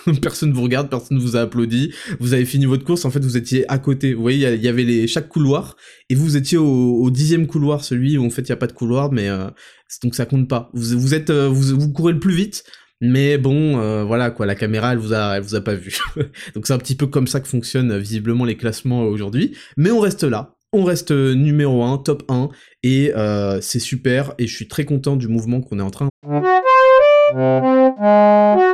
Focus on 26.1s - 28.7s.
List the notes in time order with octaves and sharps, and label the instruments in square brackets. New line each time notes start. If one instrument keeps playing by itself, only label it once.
[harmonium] D3
F#4
C5
D5
C3
C4
G#3
F#4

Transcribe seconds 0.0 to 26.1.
personne vous regarde, personne vous a applaudi. Vous avez fini votre course, en fait vous étiez à côté. Vous voyez, il y avait les chaque couloir et vous étiez au, dixième couloir, celui où en fait il y a pas de couloir, mais euh, donc ça compte pas. Vous, vous êtes euh, vous, vous courez le plus vite, mais bon voilà quoi, la caméra elle vous a elle vous a pas vu. donc c'est un petit peu comme ça que fonctionnent visiblement les classements aujourd'hui. Mais on reste là, on reste numéro 1, top 1, et euh, c'est super, et je suis très content du mouvement qu'on est en train